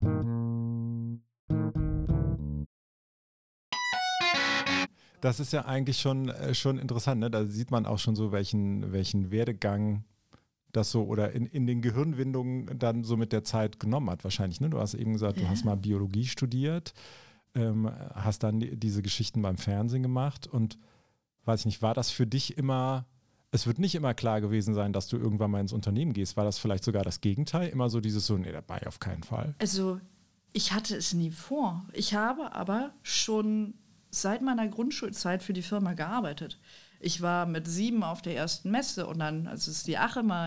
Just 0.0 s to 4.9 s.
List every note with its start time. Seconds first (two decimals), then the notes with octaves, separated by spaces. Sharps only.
0.02 G2 A#2 D3 D#3
0.22 A#2
1.50 A2 D#3
1.75 D1 G#1 D#3
2.09 C2 G#2 D3 E3
2.38 D2
3.73 B5
3.93 F#5
4.21 F4
4.34 C#4 B4
4.67 F#2 C#4